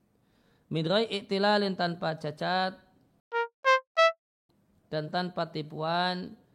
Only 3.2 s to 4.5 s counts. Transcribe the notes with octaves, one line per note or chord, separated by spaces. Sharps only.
A#4
C5
E5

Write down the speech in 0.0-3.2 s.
Midrai iktilalin tanpa cacat